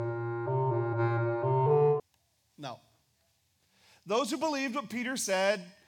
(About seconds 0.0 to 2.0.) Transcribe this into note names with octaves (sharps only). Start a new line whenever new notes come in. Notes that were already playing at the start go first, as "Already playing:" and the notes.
Already playing: A#2
C3
A#2
A#2
A#2
C3
D3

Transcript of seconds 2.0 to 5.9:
No. Those who believed what Peter said